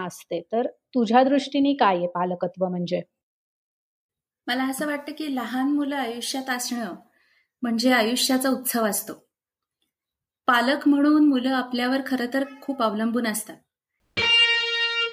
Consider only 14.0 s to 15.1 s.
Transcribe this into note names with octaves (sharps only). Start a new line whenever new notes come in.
A#4 A#5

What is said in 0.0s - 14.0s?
असते. तर तुझ्या दृष्टीने काय आहे पालकत्व म्हणजे? मला असं वाटतं की लहान मुलं आयुष्यात असणं म्हणजे आयुष्याचा उत्सव असतो. पालक म्हणून मुलं आपल्यावर खरं तर खूप अवलंबून असतात.